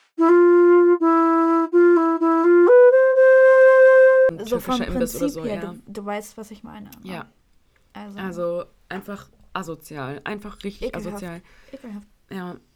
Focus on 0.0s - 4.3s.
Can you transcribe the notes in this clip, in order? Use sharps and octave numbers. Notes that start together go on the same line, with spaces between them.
E4
F4
E4
F4
E4
E4
F4
B4
C5
C5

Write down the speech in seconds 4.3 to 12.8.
ein türkischer so Imbiss oder so. Ja. Du, du, weißt, was ich meine. Ne? Ja. Also, also einfach asozial. Einfach richtig ekelhaft. asozial. Ekelhaft. Ja.